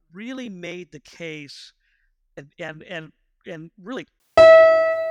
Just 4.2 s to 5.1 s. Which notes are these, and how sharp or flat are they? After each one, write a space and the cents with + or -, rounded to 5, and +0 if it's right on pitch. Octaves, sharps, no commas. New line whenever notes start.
E5 -30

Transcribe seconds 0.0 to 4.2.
really made the case and and and and really